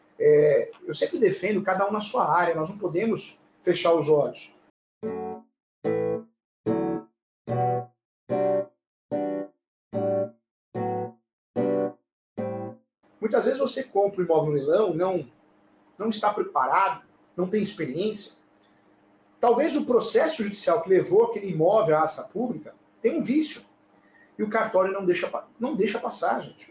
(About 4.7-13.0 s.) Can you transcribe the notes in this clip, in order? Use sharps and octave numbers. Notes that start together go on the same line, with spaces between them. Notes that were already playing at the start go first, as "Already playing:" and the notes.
F#2 F#3 A3
A2 E3 A3
E2 D3 F#3 A3 E4
E2 B2 G3 B3 F#4
C3 G3 D4 F#4
E3 G3 D4 F#4
A2 G3 D4 F#4
A2 F#3 B3 F#4
C3 G3 B3 D4 F#4
A2 G3 C4